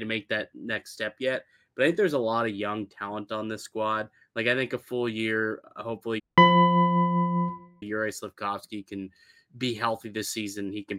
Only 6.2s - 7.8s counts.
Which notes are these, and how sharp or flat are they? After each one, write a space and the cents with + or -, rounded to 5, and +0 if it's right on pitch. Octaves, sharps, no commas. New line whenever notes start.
F3 +0 B5 +20